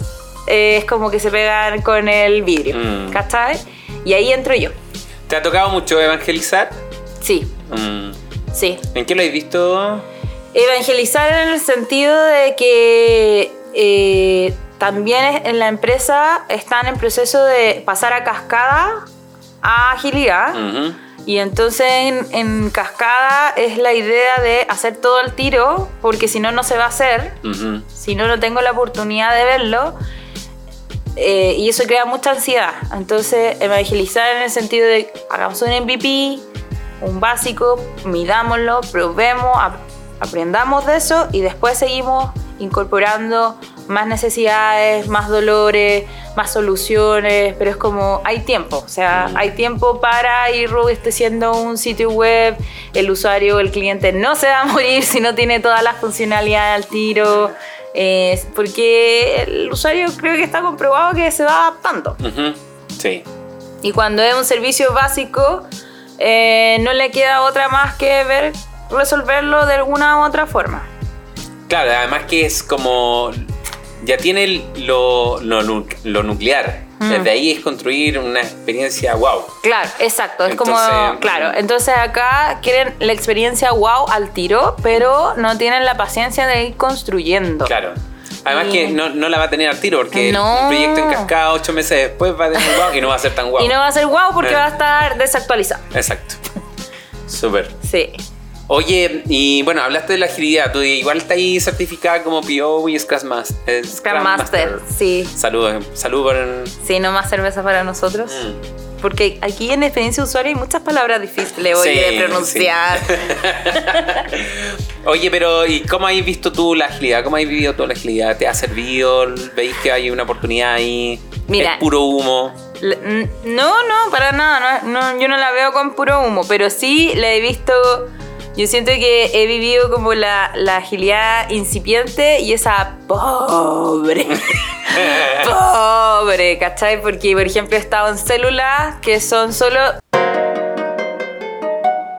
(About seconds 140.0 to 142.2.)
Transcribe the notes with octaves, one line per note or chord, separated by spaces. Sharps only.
F#3 A#3 C5
D#4
D#4
D#4
C5
C5
A4
D#4
F#5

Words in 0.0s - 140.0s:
eh, es como que se pegan con el vidrio, Mm. ¿cachai? Y ahí entro yo. ¿Te ha tocado mucho evangelizar? Sí, Mm, sí. ¿En qué lo has visto? Evangelizar en el sentido de que eh, también en la empresa están en proceso de pasar a cascada a agilidad. Y entonces en, en cascada es la idea de hacer todo al tiro, porque si no, no se va a hacer. Si no, no tengo la oportunidad de verlo. Eh, y eso crea mucha ansiedad. Entonces, evangelizar en el sentido de hagamos un MVP, un básico, midámoslo, probemos, ap- aprendamos de eso y después seguimos incorporando más necesidades, más dolores, más soluciones, pero es como hay tiempo, o sea, Mm. hay tiempo para ir robusteciendo un sitio web, el usuario, el cliente no se va a morir si no tiene todas las funcionalidades al tiro, eh, porque el usuario creo que está comprobado que se va adaptando. Sí. Y cuando es un servicio básico, eh, no le queda otra más que ver resolverlo de alguna u otra forma. Claro, además que es como. Ya tiene lo, lo nuclear. Mm. Desde ahí es construir una experiencia wow. Claro, exacto. Es como, Entonces, claro. mm. Entonces acá quieren la experiencia wow al tiro, pero no tienen la paciencia de ir construyendo. Claro. Además Y- que no, no la va a tener al tiro porque No. un proyecto en cascada ocho meses después va a tener wow y no va a ser tan wow. Y no va a ser wow porque Eh. va a estar desactualizado. Exacto. Súper. Sí. Oye, y bueno, hablaste de la agilidad. Tú igual está ahí certificada como PO y Scrum Master. Scrum Master, sí. Saludos, saludos por... Sí, no más cerveza para nosotros. Mm. Porque aquí en experiencia usuario hay muchas palabras difíciles hoy Sí, de pronunciar. Oye, pero ¿y cómo has visto tú la agilidad? ¿Cómo has vivido tú la agilidad? ¿Te ha servido? ¿Veis que hay una oportunidad ahí? Mira. ¿Es puro humo? No, no, para nada. No, no, yo no la veo con puro humo, pero sí la he visto. Yo siento que he vivido como la, la agilidad incipiente y esa pobre. pobre, ¿cachai? Porque, por ejemplo, he estado en células que son solo,